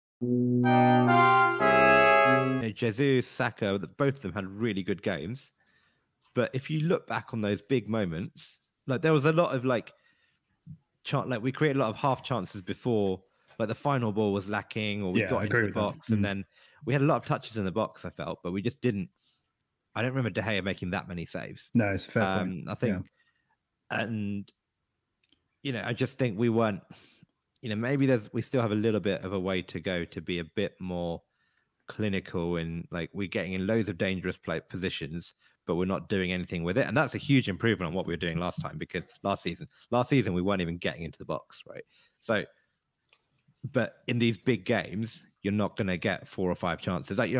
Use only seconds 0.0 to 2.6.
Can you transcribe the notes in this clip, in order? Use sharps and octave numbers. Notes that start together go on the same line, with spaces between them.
B2
D4 D#4 G5
F4 G4 F5
C2 G#4 C#5 E5
C3